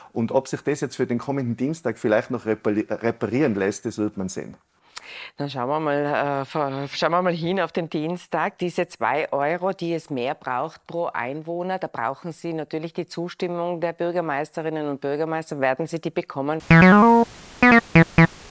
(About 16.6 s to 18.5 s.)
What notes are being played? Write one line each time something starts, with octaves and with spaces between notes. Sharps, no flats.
E3
F#3
G#3
A#3
B3
A#3
E3
E3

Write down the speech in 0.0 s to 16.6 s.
Und ob sich das jetzt für den kommenden Dienstag vielleicht noch reparieren lässt, das wird man sehen. Dann schauen wir mal, äh, schauen wir mal hin auf den Dienstag. Diese zwei Euro, die es mehr braucht pro Einwohner, da brauchen Sie natürlich die Zustimmung der Bürgermeisterinnen und Bürgermeister. Werden Sie die bekommen?